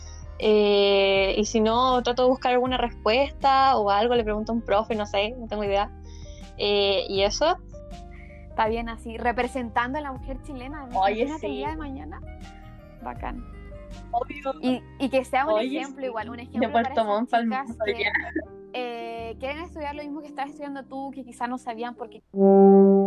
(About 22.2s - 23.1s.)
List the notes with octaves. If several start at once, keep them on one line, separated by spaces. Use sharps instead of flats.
G3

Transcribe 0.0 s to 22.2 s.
Eh, y si no, trato de buscar alguna respuesta o algo, le pregunto a un profe, no sé, no tengo idea. Eh, y eso. Está bien así, representando a la mujer chilena. Oye, sí. día de mañana. Bacán. Obvio. Y, y que sea un ejemplo igual, un ejemplo de Puerto Montt que, eh, quieren estudiar lo mismo que estás estudiando tú, que quizás no sabían por qué